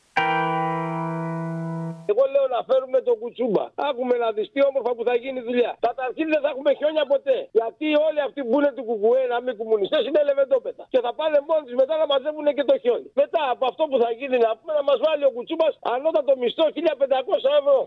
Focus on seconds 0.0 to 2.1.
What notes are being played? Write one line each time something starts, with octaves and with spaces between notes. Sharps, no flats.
E3 A#4 B4 G5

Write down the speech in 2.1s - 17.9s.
Εγώ λέω να φέρουμε τον κουτσούμπα. Άκουμε να δεις τι όμορφα που θα γίνει η δουλειά. Καταρχήν δεν θα έχουμε χιόνια ποτέ. Γιατί όλοι αυτοί που είναι του κουκουέ να μην κομμουνιστές είναι λεβεντόπετα. Και θα πάνε μόνοι τους μετά να μαζεύουν και το χιόνι. Μετά από αυτό που θα γίνει να πούμε να μας βάλει ο κουτσούμπας ανώτατο μισθό 1500 ευρώ.